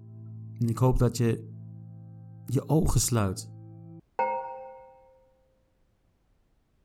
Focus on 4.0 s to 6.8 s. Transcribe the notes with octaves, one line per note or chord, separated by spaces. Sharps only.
C5 G5 A#5